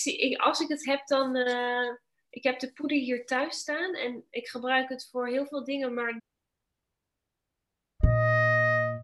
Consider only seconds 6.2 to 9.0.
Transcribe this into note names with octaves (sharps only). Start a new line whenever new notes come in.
A#2 D#5